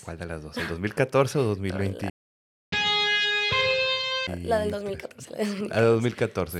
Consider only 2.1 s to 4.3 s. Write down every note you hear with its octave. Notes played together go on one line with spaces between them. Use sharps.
G#4
C5